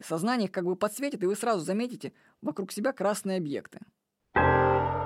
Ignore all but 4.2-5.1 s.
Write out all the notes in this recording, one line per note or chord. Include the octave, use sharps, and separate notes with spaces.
F1 D4 G4 A#4 C5 G#5